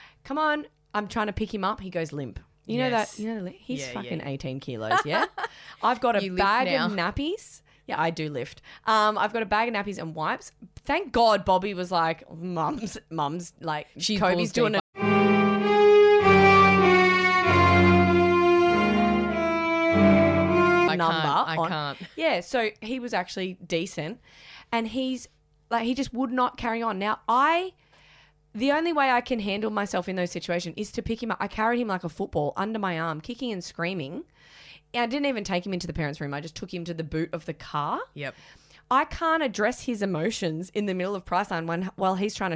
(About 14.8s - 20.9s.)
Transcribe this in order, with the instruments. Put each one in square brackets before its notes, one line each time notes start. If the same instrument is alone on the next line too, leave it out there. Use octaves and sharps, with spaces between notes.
[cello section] A2 E3 G#3 G4
G#4
F#2 D3 F#3 G4
F#4
F#2 C#3 F#3 F4
F4
D#2 D#3 G#3
E4
F#2 D3 G3
F4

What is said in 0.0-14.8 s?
Come on, I'm trying to pick him up. He goes limp. You know Yes. that? You know the he's Yeah, yeah, fucking yeah. 18 kilos. Yeah, I've got a You lift bag of nappies. Yeah, I do lift. Um, I've got a bag of nappies and wipes. Thank God, Bobby was like, "Mum's, mum's like She's Kobe's balls doing deep.